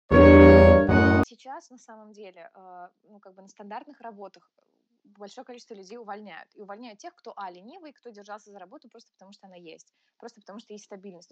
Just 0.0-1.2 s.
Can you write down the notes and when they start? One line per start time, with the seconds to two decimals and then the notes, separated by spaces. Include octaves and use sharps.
0.12 E2 G2 A#4 C#5
0.89 F#2 A2 D#5 F#5